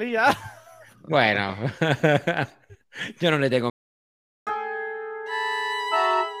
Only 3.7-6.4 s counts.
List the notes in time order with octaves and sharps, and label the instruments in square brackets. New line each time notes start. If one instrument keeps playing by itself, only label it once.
[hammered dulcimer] G#4 A4 G5
[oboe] A5 [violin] B5
[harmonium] F#4 A5 A#5 [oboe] E5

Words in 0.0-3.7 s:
lía. Bueno, yo no le tengo